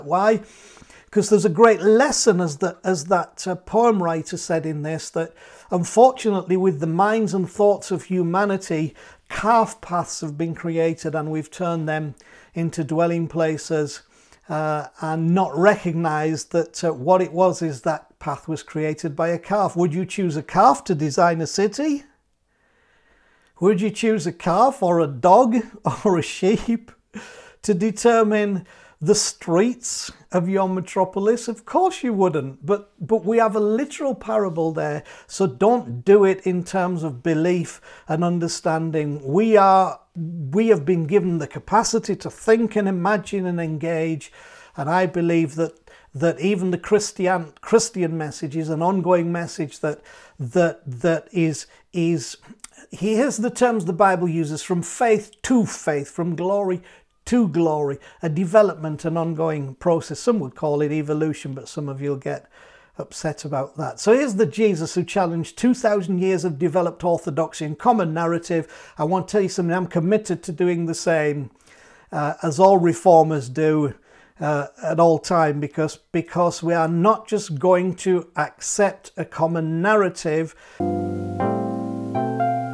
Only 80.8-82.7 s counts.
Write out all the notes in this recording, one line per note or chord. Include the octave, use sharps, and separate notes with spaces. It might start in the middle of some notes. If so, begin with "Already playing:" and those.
Already playing: G2 F3 B3 F5
A2 G3 C4
B2 A3 C4 G5
F5